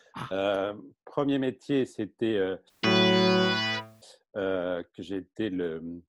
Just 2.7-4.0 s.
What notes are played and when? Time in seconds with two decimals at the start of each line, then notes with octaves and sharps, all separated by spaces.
2.84 A2 F#3 B4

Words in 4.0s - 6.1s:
que j'étais le,